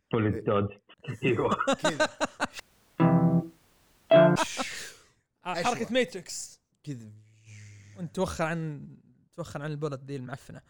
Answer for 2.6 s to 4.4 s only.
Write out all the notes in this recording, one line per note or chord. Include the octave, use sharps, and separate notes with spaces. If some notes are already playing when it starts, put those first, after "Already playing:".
F2 C3 E3
D3 F3 E5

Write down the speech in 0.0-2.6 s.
fooled dude أيوه.